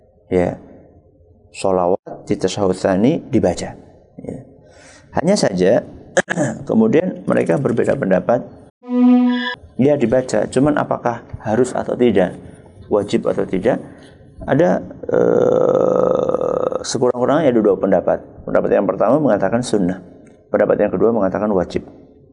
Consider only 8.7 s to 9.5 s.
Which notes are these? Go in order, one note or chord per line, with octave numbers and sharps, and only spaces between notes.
B3
B5 G#6 A6